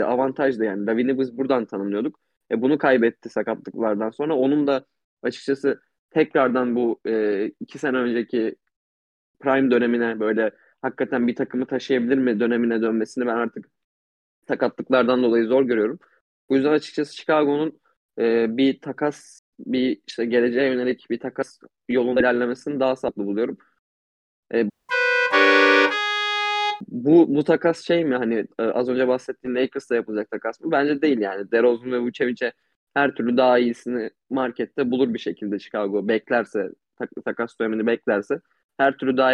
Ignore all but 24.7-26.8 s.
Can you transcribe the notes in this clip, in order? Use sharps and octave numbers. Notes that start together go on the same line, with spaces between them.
B4 C5
D4 G4 A#4 B4 C#5
G#4